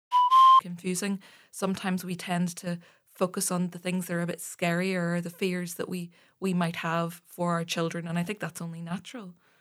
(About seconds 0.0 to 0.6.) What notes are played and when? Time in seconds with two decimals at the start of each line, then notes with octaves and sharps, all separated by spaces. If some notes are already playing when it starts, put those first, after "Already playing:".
0.12 B5
0.30 C6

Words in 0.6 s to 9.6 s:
confusing, sometimes we tend to focus on the things that are a bit scarier or the fears that we we might have for our children. And I think that's only natural.